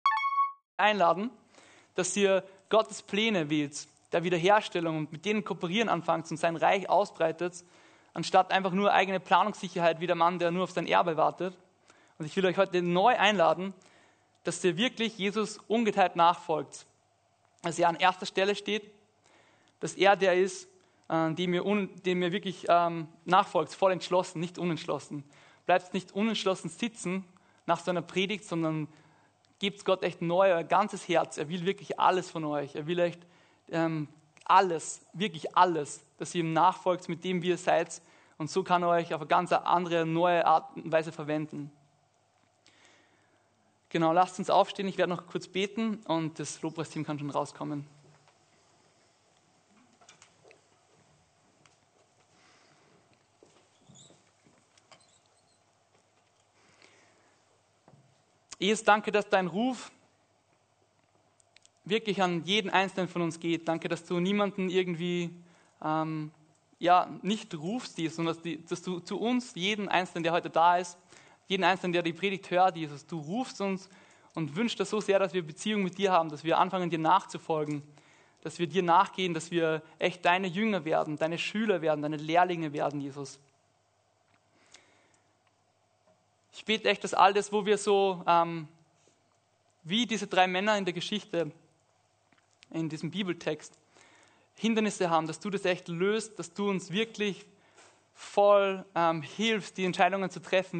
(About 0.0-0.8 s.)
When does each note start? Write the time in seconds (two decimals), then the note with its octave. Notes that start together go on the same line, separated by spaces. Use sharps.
0.06 C#6
0.11 A5
0.17 C#6